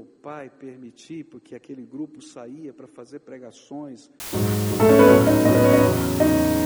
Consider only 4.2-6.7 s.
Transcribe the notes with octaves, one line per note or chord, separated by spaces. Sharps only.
G#2 F#3
G#2 F#3
A3 A4
C#4 C#5
B3 B4
A2 F#3 C#4 C#5
D#4 D#5
A2 F#3 D#4 D#5
B3 B4
C#4 C#5
D#4 D#5
E2 C#3 F#3
E2 C#3 F#3 D#4 D#5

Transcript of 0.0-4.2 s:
pai permitir, porque aquele grupo saía para fazer pregações